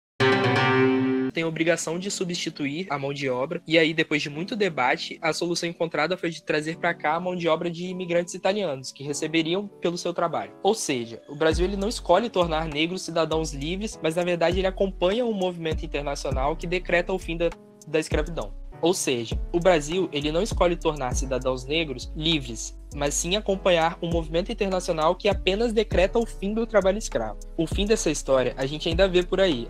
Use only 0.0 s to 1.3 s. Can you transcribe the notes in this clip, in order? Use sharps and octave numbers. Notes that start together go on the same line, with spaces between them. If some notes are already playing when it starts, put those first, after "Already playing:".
C3
G3
B2
C3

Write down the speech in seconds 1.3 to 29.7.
tem a obrigação de substituir a mão de obra, e aí, depois de muito debate, a solução encontrada foi de trazer para cá a mão de obra de imigrantes italianos, que receberiam pelo seu trabalho. Ou seja, o Brasil ele não escolhe tornar negros cidadãos livres, mas na verdade ele acompanha um movimento internacional que decreta o fim da, da escravidão. Ou seja, o Brasil ele não escolhe tornar cidadãos negros livres, mas sim acompanhar um movimento internacional que apenas decreta o fim do trabalho escravo. O fim dessa história a gente ainda vê por aí.